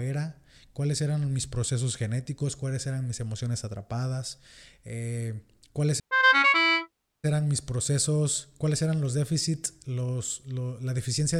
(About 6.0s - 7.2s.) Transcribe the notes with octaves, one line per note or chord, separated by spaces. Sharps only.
C5
C5
C#4
C#5
E4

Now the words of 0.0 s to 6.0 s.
era, cuáles eran mis procesos genéticos, cuáles eran mis emociones atrapadas, cuáles